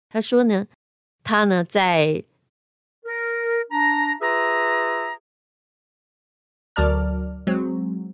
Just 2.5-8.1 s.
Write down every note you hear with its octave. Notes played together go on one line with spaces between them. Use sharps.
A#4
D4 A#5
F4 G#4 B4 E5 A#5
D2 F#3 A#4 D5 A5 F6
F#3 G#3 C4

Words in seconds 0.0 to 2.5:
他说呢，他呢在